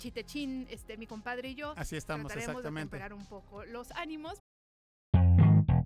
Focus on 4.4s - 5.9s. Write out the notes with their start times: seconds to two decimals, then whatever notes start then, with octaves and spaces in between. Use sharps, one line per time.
5.14 F2
5.38 G#2 D#3 F3 G#3
5.68 E1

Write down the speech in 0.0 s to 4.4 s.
chitechín, este, mi compadre y yo. Así estamos, Trataremos exactamente. de un poco los ánimos,